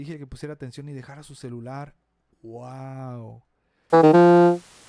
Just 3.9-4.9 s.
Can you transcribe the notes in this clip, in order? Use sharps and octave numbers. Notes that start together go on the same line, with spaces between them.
E3
D#3
F3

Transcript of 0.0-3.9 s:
dije que pusiera atención y dejara su celular. ¡Wow!